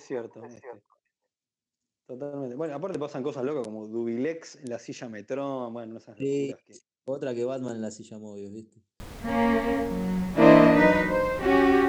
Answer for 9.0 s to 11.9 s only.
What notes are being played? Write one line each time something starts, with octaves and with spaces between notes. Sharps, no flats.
A#3 C#4
F#3
E3 A#3 D4 E4 C5 D#5
F#3 D#4 B4
C5
C#4 F#4 G4